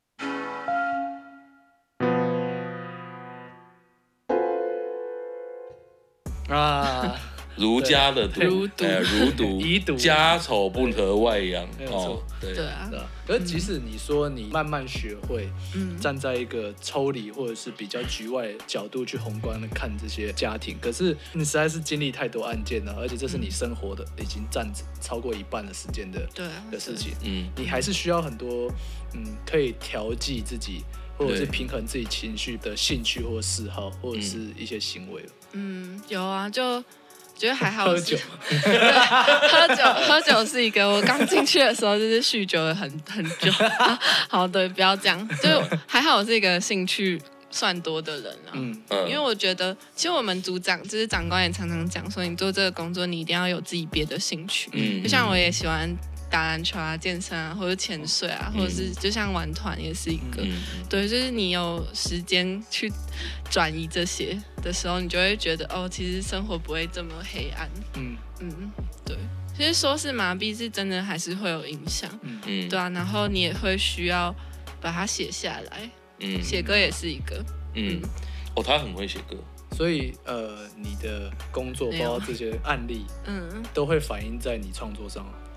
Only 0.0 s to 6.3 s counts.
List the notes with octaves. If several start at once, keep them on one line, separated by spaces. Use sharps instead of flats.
E2 B2 A3 C#4
F5 F6
B2 F3 B3
F4 F#4 A4 B4 C5 G#5